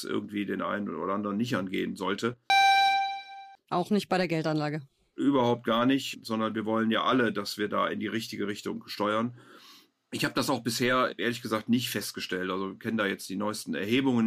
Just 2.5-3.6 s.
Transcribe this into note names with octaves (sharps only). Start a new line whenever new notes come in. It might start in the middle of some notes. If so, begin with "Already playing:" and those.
Already playing: G5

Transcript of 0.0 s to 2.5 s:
irgendwie den einen oder anderen nicht angehen sollte.